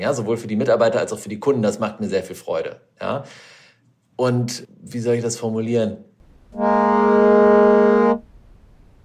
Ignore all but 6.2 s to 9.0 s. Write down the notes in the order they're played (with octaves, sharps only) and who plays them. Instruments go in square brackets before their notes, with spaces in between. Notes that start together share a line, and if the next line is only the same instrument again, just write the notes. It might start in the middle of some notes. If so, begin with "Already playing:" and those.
[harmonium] G#3 A#3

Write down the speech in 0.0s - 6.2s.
Ja, sowohl für die Mitarbeiter als auch für die Kunden. Das macht mir sehr viel Freude. Ja. Und wie soll ich das formulieren?